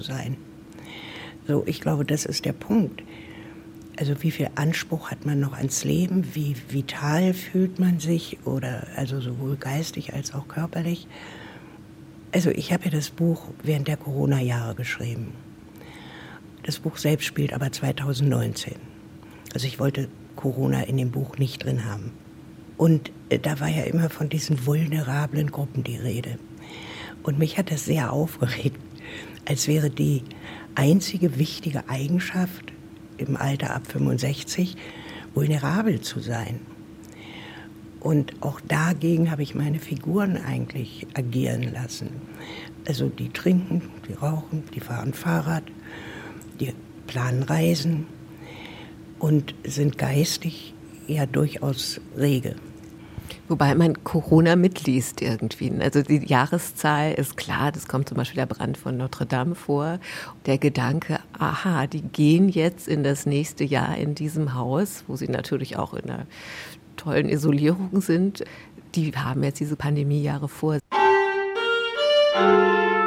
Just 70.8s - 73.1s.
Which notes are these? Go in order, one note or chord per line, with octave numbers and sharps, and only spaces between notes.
G4 G#5 A5 C6
A#4
D5
G3 F4 F#4 G#4 A4